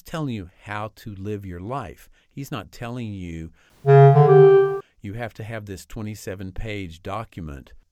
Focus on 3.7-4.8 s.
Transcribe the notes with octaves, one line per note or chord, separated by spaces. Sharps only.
C#3
D3
G4